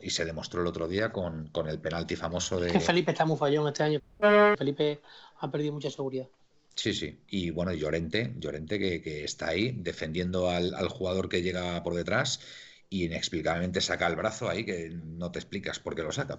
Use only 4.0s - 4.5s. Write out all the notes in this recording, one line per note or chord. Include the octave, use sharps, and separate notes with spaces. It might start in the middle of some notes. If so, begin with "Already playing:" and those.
G#3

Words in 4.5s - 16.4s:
Felipe ha perdido mucha seguridad. Sí, sí. Y bueno, Llorente, Llorente que, está ahí defendiendo al, jugador que llega por detrás y inexplicablemente saca el brazo ahí que no te explicas por qué lo saca.